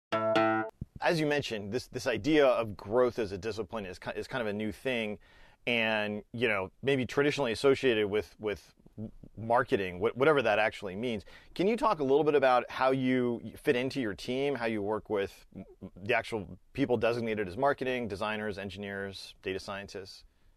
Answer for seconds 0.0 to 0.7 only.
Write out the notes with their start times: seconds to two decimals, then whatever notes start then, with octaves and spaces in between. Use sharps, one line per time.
0.12 A2
0.35 A2